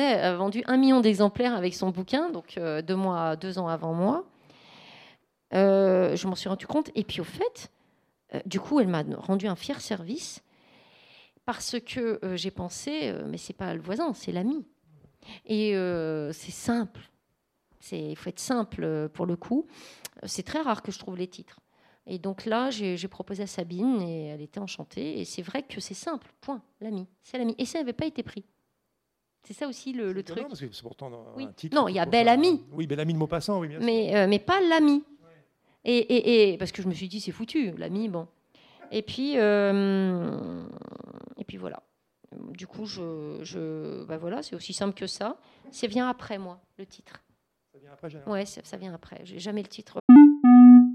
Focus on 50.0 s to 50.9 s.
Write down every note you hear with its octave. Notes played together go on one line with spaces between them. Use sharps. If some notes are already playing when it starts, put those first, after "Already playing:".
B3
D4
B3